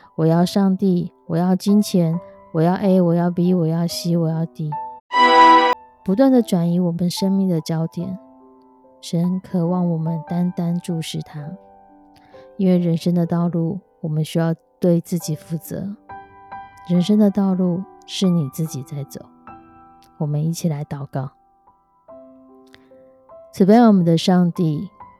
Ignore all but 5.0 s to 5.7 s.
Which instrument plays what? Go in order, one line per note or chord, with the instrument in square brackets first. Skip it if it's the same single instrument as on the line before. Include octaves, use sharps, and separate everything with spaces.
[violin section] B3 E4 G4 B5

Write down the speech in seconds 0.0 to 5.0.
我要上帝，我要金钱，我要 A，我要 B，我要 C，我要 D，